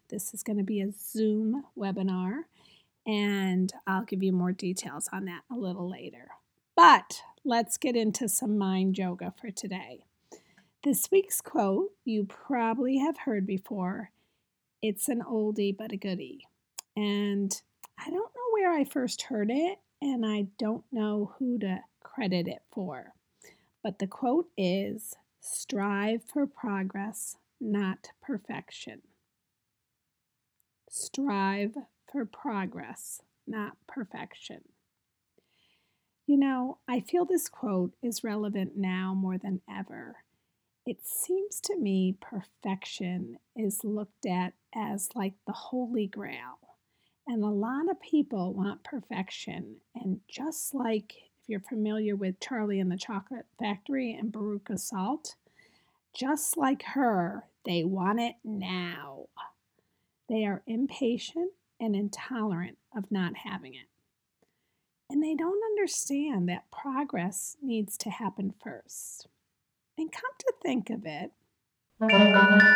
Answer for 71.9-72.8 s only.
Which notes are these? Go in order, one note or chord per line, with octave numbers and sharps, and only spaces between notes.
A3
G3 A6 D7 F7
G#3
G3 F#6
G#3
A6